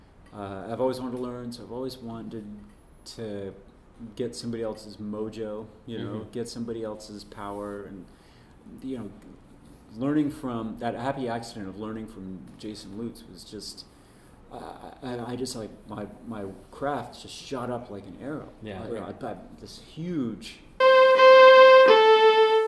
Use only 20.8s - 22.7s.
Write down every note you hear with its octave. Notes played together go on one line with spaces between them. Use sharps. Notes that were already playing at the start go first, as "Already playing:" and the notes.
Already playing: C5
C5
A4